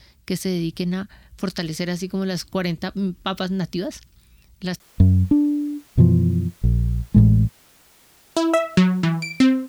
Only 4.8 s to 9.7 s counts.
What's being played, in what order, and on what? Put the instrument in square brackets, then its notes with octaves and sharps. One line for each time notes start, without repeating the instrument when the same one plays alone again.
[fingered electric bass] F#2
D4
F#2 B2 E3 F3
A#1
A1 A2 G#3
[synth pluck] E4
E5
F#3
E3
D7
C4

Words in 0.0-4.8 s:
que se dediquen a fortalecer así como las 40 papas nativas. Las